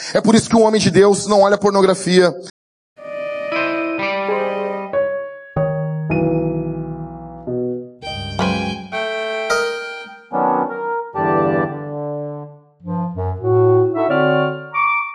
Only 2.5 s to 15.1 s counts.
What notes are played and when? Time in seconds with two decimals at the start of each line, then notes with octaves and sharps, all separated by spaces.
3.02 D5 D#5
3.52 E4 C5 D#7
3.99 G3 D5
4.28 G#4 C5 D#5
4.93 C#5
5.57 D#3 C#5
6.09 B1 E3 D#7
7.47 B2
8.03 C#2 G2 A#4 D#5 G5
8.39 C#3 F#3 G#3 B4 C5 G5 G#5
8.93 A3 G5
9.50 A#4 D#5
10.33 D#3 F#3 B3 C#4 D4
10.69 A#4
11.15 E2 G2 D3 G4 D5 A5
11.68 D3
12.83 G2 F3
13.14 F#2
13.39 A2 F#4
13.95 D#4 E4 F#4 A4 E5
14.09 D3 C4 F#4 C#5 D5 F6
14.73 A#5 C#6 D6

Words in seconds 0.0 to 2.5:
É por isso que um homem de Deus não olha pornografia.